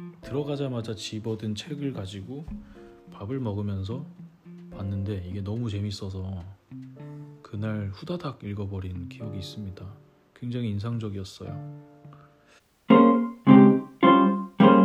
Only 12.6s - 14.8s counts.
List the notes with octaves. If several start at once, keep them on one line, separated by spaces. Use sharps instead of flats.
A#3 C#4 G#4 C5
C#3 G#3 C4 D#4 G4
G3 C#4 F4 C5
G3 A#3 C#4 G#4 C5